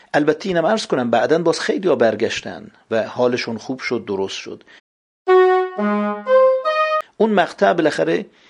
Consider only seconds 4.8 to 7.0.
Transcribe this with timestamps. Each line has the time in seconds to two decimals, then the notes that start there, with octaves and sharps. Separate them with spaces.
5.27 F#4
5.79 G#3
6.26 C5
6.65 D#5